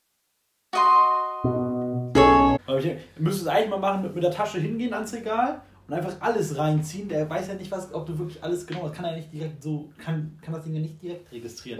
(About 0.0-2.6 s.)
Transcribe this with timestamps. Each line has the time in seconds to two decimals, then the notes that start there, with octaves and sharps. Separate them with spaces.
0.73 F#4 D#5 C6
1.44 B2
2.15 B1 B2 C#4 G#4 A4 C#5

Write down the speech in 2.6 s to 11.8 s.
Aber ich müsstest es eigentlich mal machen, mit, mit der Tasche hingehen ans Regal und einfach alles reinziehen. Der weiß ja nicht, was, ob du wirklich alles genau, das kann er nicht direkt so, kann, kann das Ding ja nicht direkt registrieren.